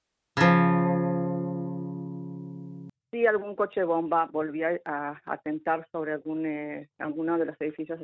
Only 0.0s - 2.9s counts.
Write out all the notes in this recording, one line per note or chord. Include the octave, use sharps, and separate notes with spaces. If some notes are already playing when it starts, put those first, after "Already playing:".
C#3 F3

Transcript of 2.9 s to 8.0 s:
si algún coche bomba volvía a atentar sobre algún, eh, alguno de los edificios de